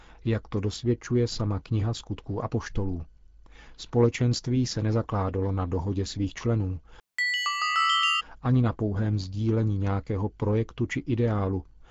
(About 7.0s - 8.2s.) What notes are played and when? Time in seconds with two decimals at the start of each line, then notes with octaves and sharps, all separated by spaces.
7.18 B6
7.34 F#7
7.46 D6
7.62 D#6
7.76 E6
7.89 G7
8.03 F7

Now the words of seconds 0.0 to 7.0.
jak to dosvědčuje sama kniha skutků apoštolů. Společenství se nezakládalo na dohodě svých členů,